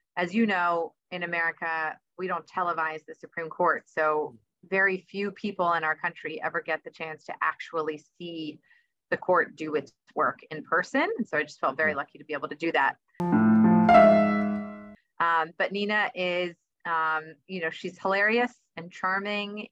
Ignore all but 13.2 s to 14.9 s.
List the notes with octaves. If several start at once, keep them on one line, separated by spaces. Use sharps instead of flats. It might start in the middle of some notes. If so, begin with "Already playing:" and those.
Already playing: F3
A2
F3
F5
G#2 E5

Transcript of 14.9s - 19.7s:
Um, but Nina is, um, you know, she's hilarious and charming.